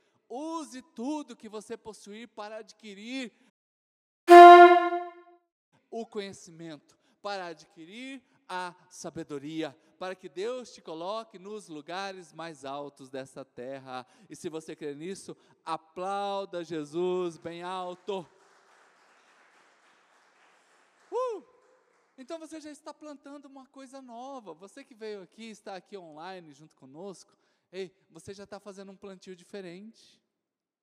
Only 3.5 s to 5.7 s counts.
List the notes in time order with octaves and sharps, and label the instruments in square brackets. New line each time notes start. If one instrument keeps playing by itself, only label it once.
[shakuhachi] F4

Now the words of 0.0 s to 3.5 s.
use tudo que você possuir para adquirir